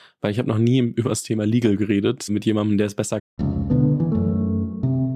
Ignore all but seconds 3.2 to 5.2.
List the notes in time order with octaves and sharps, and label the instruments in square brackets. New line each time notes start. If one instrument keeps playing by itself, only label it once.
[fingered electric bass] F1 C#2
B2 D3 B3
E3
F#2 A3
C3